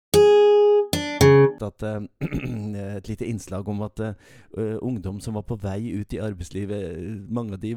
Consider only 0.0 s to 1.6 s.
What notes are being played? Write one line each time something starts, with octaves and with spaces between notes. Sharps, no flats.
G#4
D4
C#3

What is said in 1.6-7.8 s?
at uh, et lite innslag om at uh, ungdom som var på vei ut i arbeidslivet, mange av de